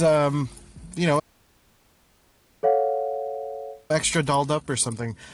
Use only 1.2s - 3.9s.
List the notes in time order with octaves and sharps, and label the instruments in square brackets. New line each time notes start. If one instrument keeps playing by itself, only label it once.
[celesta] A4 C#5 F5 F#5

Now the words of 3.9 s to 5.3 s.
extra dolled up or something,